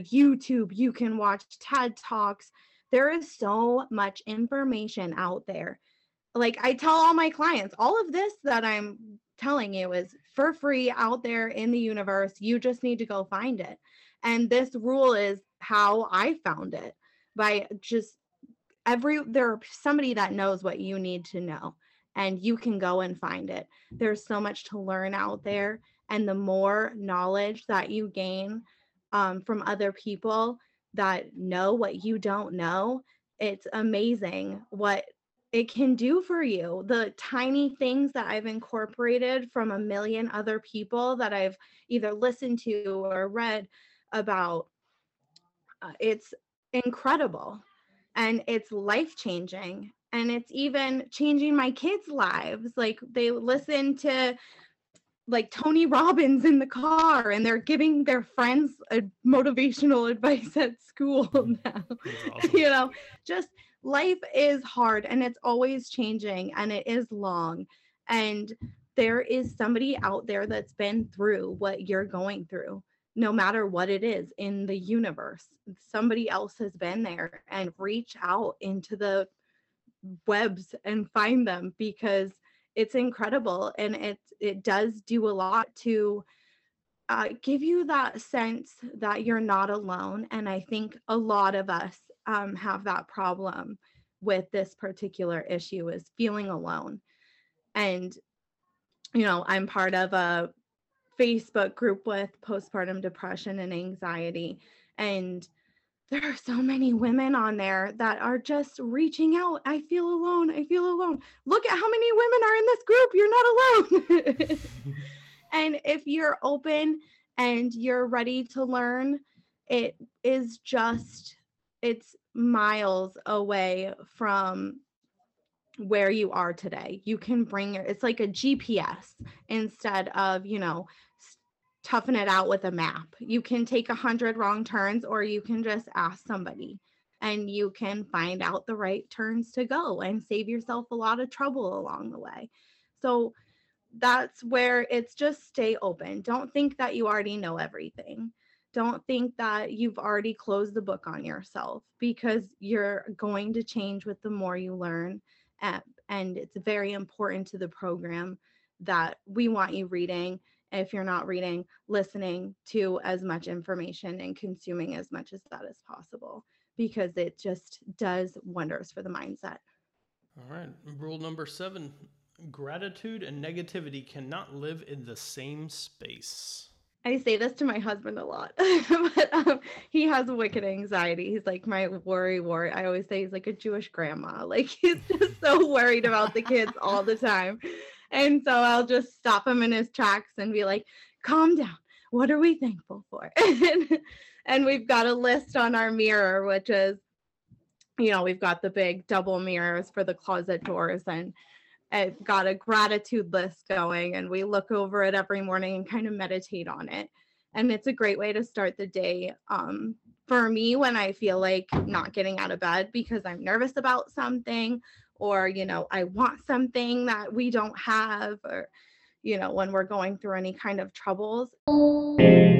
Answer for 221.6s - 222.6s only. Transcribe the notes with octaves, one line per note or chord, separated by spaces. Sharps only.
D4
C3 F3 G#3